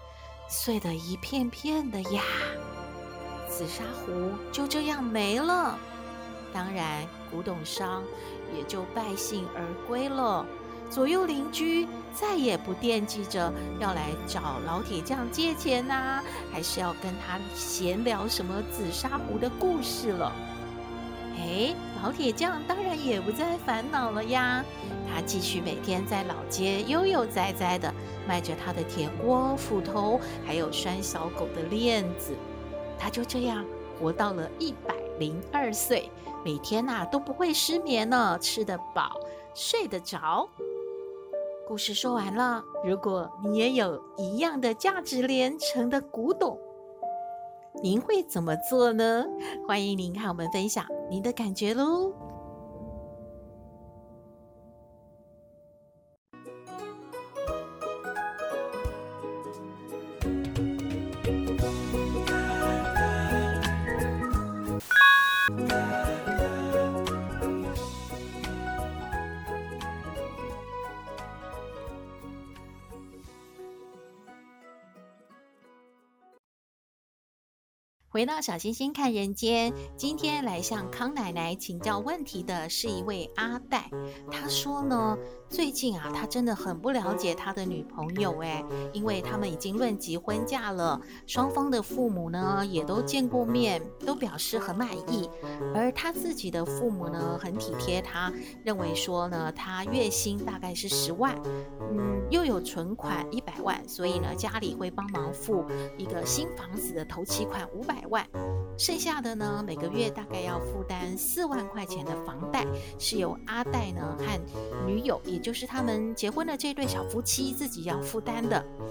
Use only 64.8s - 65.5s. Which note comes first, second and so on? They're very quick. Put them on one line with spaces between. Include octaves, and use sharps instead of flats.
F#6 G#6 C#6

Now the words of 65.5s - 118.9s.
回到小星星看人间，今天来向康奶奶请教问题的是一位阿黛。他说呢，最近啊，他真的很不了解他的女朋友诶，因为他们已经论及婚嫁了，双方的父母呢也都见过面，都表示很满意。而他自己的父母呢，很体贴他，认为说呢，他月薪大概是十万，嗯，又有存款一百万，所以呢，家里会帮忙付一个新房子的头期款五百万，剩下的呢，每个月大概要负担四万块钱的房贷，是由阿黛呢和女友，也就是他们结婚的这对小夫妻自己要负担的。